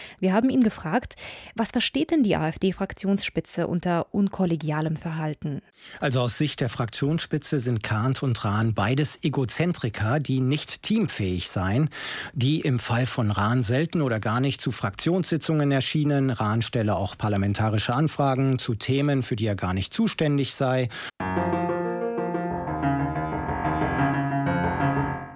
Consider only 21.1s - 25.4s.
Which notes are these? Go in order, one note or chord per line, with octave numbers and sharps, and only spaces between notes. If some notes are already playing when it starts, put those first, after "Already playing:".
F#2
F3
F3
F3
A#3
A#3
F3
F3
F1
D#2
C#3
D#2
D#2
F1
F1
D#2
F1
C#3
C#3
C#3
F2
F1
C#3
F1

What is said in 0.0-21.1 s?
Wir haben ihn gefragt, was versteht denn die AfD-Fraktionsspitze unter unkollegialem Verhalten? Also aus Sicht der Fraktionsspitze sind Kahnt und Rahn beides Egozentriker, die nicht teamfähig seien, die im Fall von Rahn selten oder gar nicht zu Fraktionssitzungen erschienen. Rahn stelle auch parlamentarische Anfragen zu Themen, für die er gar nicht zuständig sei